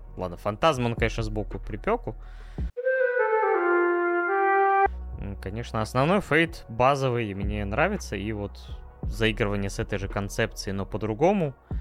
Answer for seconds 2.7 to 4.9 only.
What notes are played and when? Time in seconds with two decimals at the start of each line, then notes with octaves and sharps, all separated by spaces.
2.77 B4
2.83 C5
3.00 B4
3.18 A4
3.30 A4
3.43 G4
3.54 F4
4.27 G4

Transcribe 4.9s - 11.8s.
Конечно, основной фейт базовый мне нравится, и вот заигрывание с этой же концепцией, но по-другому,